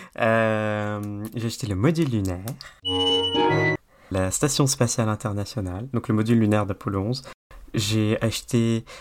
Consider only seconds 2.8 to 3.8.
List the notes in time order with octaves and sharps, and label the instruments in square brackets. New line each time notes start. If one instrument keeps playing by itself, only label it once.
[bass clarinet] F#2 [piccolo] F#7
[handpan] A#4
[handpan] D4 D#4 F#4 [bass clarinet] A#4 [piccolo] G#5
[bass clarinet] A2 [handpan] D#3 [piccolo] B6